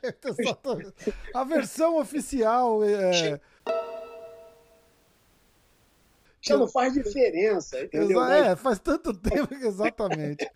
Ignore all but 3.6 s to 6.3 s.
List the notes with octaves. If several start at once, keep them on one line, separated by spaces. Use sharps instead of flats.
A#4 E5